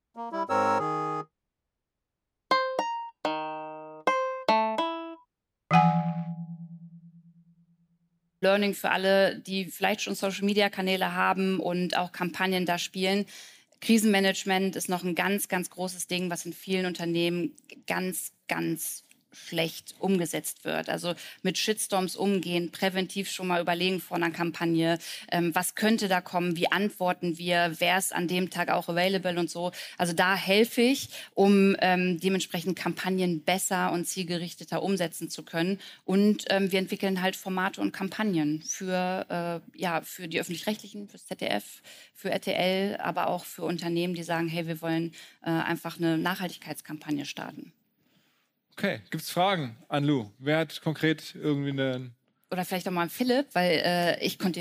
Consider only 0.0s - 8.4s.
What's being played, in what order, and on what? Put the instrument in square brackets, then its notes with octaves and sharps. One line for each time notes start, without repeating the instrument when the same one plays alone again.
[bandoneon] A#3
G3 E4
G#2 C4 A#4 C#5 E6
D#3 G#4
[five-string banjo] C5
A#5
D#3
C5
A3
E4
[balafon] E3 F3 F#5 G#5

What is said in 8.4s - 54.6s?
Learning für alle, die vielleicht schon Social-Media-Kanäle haben und auch Kampagnen da spielen. Krisenmanagement ist noch ein ganz, ganz großes Ding, was in vielen Unternehmen ganz, ganz schlecht umgesetzt wird. Also mit Shitstorms umgehen, präventiv schon mal überlegen vor einer Kampagne, ähm, was könnte da kommen, wie antworten wir, wer ist an dem Tag auch available und so. Also da helfe ich, um ähm, dementsprechend Kampagnen besser und zielgerichteter umsetzen zu können. Und ähm, wir entwickeln halt Formate und Kampagnen für, äh, ja, für die Öffentlich-Rechtlichen, fürs ZDF, für RTL, aber auch für Unternehmen, die sagen, hey, wir wollen äh, einfach eine Nachhaltigkeitskampagne starten. Okay, gibt es Fragen an Lou? Wer hat konkret irgendwie eine... Oder vielleicht auch mal an Philipp, weil äh, ich konnte